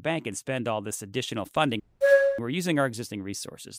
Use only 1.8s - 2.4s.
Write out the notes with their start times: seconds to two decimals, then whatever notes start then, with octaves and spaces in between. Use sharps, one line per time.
2.02 C#5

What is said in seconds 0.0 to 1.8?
bank and spend all this additional funding.